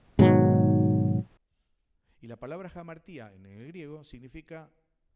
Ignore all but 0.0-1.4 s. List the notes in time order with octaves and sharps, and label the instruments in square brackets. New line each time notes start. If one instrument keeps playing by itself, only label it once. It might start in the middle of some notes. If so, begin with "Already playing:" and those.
[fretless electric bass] G#2 B2 D#3 F#3